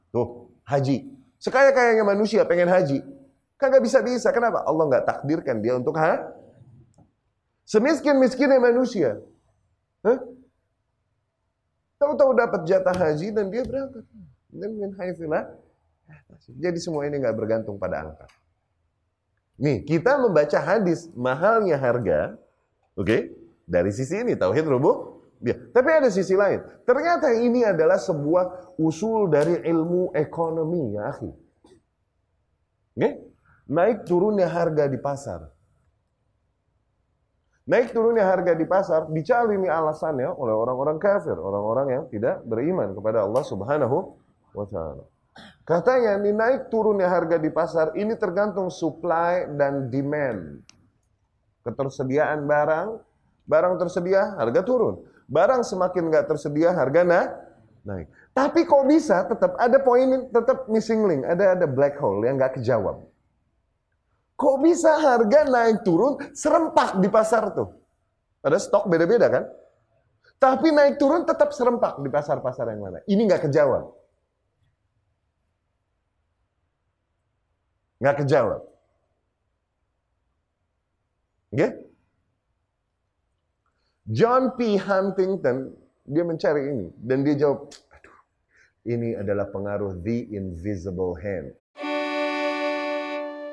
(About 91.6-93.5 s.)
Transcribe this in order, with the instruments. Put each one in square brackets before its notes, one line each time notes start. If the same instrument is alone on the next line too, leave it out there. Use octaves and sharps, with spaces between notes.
[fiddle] D4 F#4 [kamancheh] D5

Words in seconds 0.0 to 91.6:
Tuh, haji. Sekaya-kayanya manusia pengen haji, kagak bisa-bisa. Kenapa? Allah enggak takdirkan dia untuk ha? Semiskin-miskinnya manusia. Hah? Tahu-tahu dapat jatah haji dan dia berangkat. Dengan haitsulah. Jadi semua ini nggak bergantung pada angka. Nih, kita membaca hadis mahalnya harga, oke? Okay? Dari sisi ini tauhid rubuh. Ya. Tapi ada sisi lain. Ternyata ini adalah sebuah usul dari ilmu ekonomi ya, akhi. Oke? Okay? Naik turunnya harga di pasar. Naik turunnya harga di pasar dicari ini alasannya oleh orang-orang kafir, orang-orang yang tidak beriman kepada Allah Subhanahu wa taala. Katanya ini naik turunnya harga di pasar ini tergantung supply dan demand. Ketersediaan barang, barang tersedia, harga turun. Barang semakin nggak tersedia, harga na naik. Tapi kok bisa tetap ada poin tetap missing link, ada ada black hole yang nggak kejawab. Kok bisa harga naik turun serempak di pasar tuh? Ada stok beda-beda kan? Tapi naik turun tetap serempak di pasar-pasar yang mana. Ini nggak kejawab. Nggak kejawab. Oke? Okay? John P. Huntington, dia mencari ini. Dan dia jawab, ini adalah pengaruh the invisible hand.